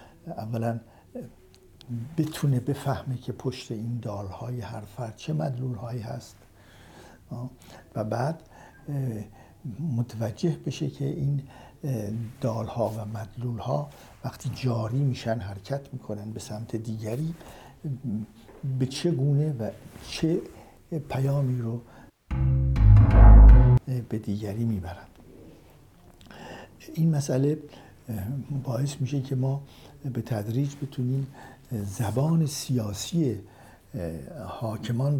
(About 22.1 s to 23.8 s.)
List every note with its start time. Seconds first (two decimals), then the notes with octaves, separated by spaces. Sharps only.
22.31 C2
22.76 G#1
22.96 D#1
23.10 G#1
23.49 B2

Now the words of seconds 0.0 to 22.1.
اولا بتونه بفهمه که پشت این دالهای هر فرد چه مدلولهایی هست. و بعد متوجه بشه که این دالها و مدلولها وقتی جاری میشن حرکت می‌کنن به سمت دیگری به چه گونه و چه پیامی رو